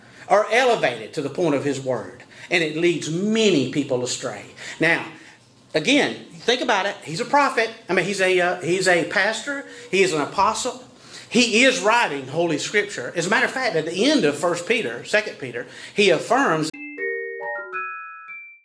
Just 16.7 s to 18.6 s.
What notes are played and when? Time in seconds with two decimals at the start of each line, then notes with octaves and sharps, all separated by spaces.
16.73 D4 C7 E7
16.97 G4 A#4 A#6 C#7
17.40 D5 G#5 A#5 A#6
17.55 F#4 F6
17.72 E6 F#6 G#6 D#7
18.28 D7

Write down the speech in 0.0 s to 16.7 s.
are elevated to the point of His Word. And it leads many people astray. Now, again, think about it. He's a prophet. I mean, he's a, uh, he's a pastor. He is an apostle. He is writing Holy Scripture. As a matter of fact, at the end of 1 Peter, 2 Peter, he affirms